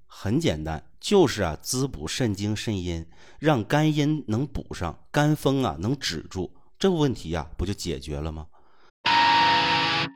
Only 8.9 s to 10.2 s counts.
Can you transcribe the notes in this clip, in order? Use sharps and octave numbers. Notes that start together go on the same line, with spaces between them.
C#3 E3 A#5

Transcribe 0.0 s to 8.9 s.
很简单，就是啊，滋补肾精肾阴，让肝阴能补上，肝风啊能止住，这个问题呀，不就解决了吗？